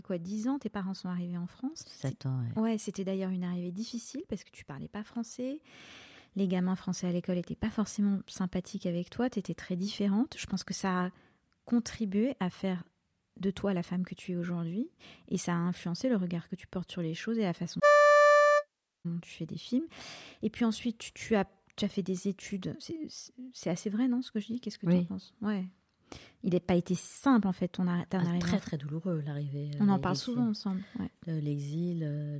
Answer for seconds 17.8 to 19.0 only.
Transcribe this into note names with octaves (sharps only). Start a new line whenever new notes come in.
D5